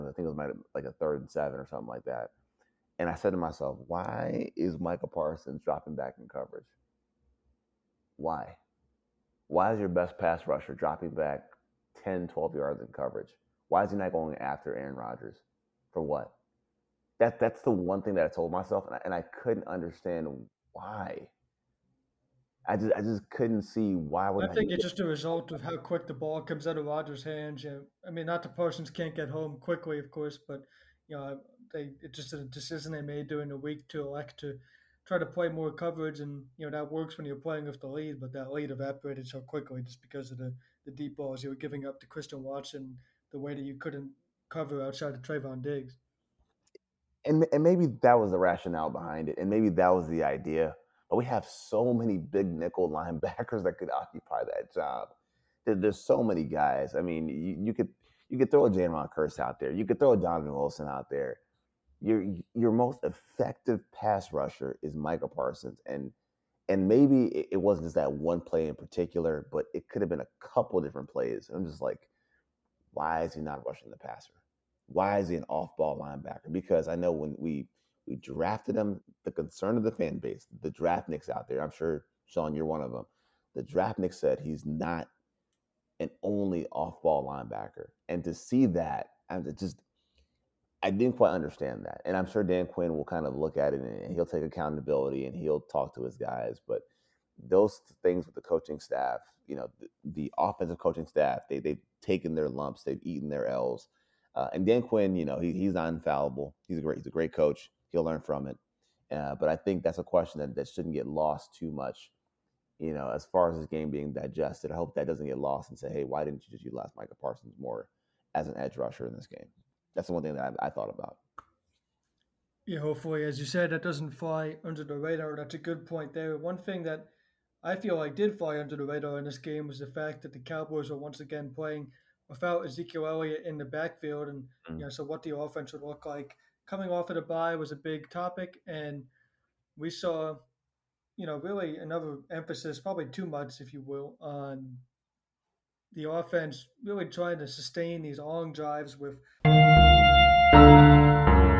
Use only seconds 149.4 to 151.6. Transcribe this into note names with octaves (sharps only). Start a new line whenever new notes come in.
D#3 F5
C#2
C#2 D3 A#5 E6
C#2 F#2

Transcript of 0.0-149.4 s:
I think it was like a third and seven or something like that. And I said to myself, why is Michael Parsons dropping back in coverage? Why? Why is your best pass rusher dropping back 10, 12 yards in coverage? Why is he not going after Aaron Rodgers? For what? That, that's the one thing that I told myself, and I, and I couldn't understand why. I just I just couldn't see why would I think it's just a result of how quick the ball comes out of Rodgers' hands. You know, I mean, not the Parsons can't get home quickly, of course, but you know, they it's just a decision they made during the week to elect to try to play more coverage, and you know that works when you're playing with the lead, but that lead evaporated so quickly just because of the the deep balls you were giving up to Christian Watson, the way that you couldn't cover outside of Trevon Diggs. And and maybe that was the rationale behind it, and maybe that was the idea but we have so many big nickel linebackers that could occupy that job. there's so many guys. I mean, you, you could you could throw a Jayron Kearse out there. You could throw a Donovan Wilson out there. Your your most effective pass rusher is Micah Parsons, and and maybe it wasn't just that one play in particular, but it could have been a couple different plays. I'm just like, why is he not rushing the passer? Why is he an off-ball linebacker? Because I know when we we drafted him. The concern of the fan base, the draftniks out there, I'm sure, Sean, you're one of them. The draft draftnik said he's not an only off ball linebacker. And to see that, I'm just, I didn't quite understand that. And I'm sure Dan Quinn will kind of look at it and he'll take accountability and he'll talk to his guys. But those things with the coaching staff, you know, the, the offensive coaching staff, they they've taken their lumps, they've eaten their L's. Uh, and Dan Quinn, you know, he, he's not infallible. He's a great he's a great coach. He'll learn from it. Uh, but I think that's a question that, that shouldn't get lost too much. You know, as far as this game being digested, I hope that doesn't get lost and say, hey, why didn't you just utilize Micah Parsons more as an edge rusher in this game? That's the one thing that I, I thought about. Yeah, hopefully, as you said, that doesn't fly under the radar. That's a good point there. One thing that I feel like did fly under the radar in this game was the fact that the Cowboys are once again playing without Ezekiel Elliott in the backfield, and mm. you know, so what the offense would look like coming off of the bye was a big topic, and we saw, you know, really another emphasis, probably too much, if you will, on the offense really trying to sustain these long drives with,